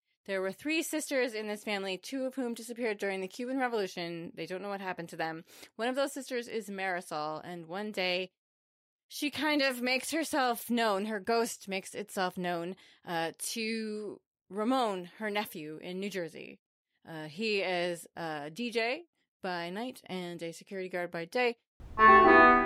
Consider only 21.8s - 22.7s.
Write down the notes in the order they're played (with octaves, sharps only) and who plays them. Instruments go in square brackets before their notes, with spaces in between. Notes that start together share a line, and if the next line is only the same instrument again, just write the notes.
[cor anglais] A3 [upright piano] A4
[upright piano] G4
F#4
[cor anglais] B3 [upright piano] E4 G4